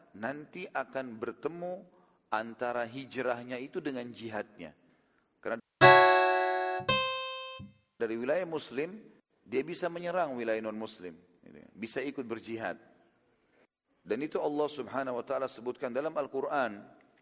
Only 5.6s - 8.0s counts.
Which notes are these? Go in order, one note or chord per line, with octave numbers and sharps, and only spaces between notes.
E4 F#4 C#5 A5 B5
C5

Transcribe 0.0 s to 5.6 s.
nanti akan bertemu antara hijrahnya itu dengan jihadnya. Karena